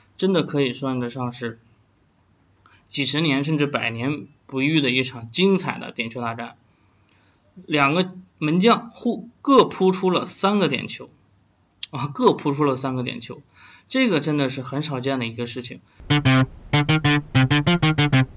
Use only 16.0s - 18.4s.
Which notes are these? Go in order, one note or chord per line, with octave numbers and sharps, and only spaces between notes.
D3
C3
D3
D#3
D3
C3
D3
F3
D#3
D3
C3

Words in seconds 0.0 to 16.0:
真的可以算得上是几十年甚至百年不遇的一场精彩的点球大战。两个门将互各扑出了三个点球啊，各扑出了三个点球，这个真的是很少见的一个事情。